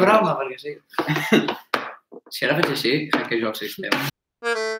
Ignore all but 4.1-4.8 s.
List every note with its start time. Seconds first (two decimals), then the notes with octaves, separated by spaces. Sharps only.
4.44 A#3
4.54 A3